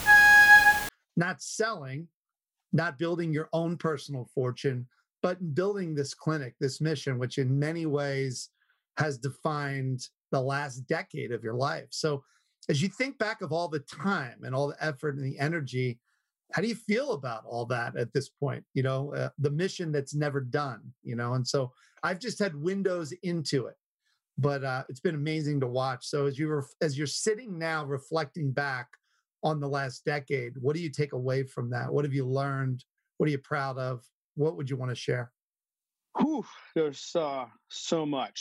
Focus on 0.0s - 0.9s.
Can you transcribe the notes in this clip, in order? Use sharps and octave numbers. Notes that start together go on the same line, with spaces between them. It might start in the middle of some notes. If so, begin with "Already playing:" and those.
G#5